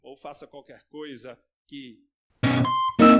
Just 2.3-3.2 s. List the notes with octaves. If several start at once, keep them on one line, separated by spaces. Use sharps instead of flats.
B2 C#4
C6
G3 A#3 C4 D#4 E6